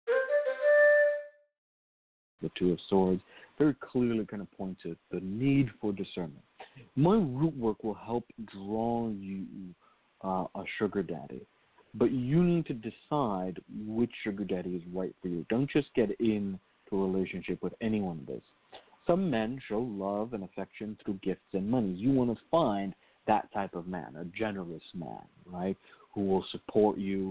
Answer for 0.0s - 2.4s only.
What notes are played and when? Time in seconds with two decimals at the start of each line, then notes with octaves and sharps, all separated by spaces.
0.08 A#4
0.12 C5
0.29 D5
0.45 C5
0.61 D5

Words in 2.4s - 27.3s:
the two of swords very clearly kind of point to the need for discernment. My root work will help draw you uh, a sugar daddy. But you need to decide which sugar daddy is right for you. Don't just get into a relationship with anyone of this. Some men show love and affection through gifts and money. You want to find that type of man, a generous man, right? Who will support you,